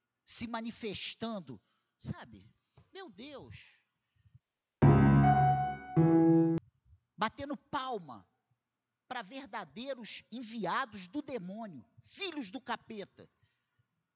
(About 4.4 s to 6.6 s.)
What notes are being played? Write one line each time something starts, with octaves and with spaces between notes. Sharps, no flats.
C#2
F#5
E3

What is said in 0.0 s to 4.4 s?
se manifestando, sabe? Meu Deus,